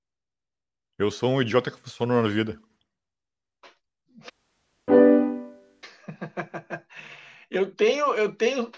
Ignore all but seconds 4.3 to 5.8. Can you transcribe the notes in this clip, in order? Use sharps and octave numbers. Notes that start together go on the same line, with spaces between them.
B3 D4 G4 B4 D5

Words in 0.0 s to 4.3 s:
Eu sou um idiota que funciona na vida.